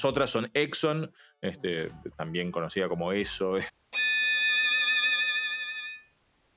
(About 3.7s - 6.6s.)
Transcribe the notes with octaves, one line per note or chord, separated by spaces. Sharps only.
D#6 A6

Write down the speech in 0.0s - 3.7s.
otras son Exxon, este, también conocida como ESO en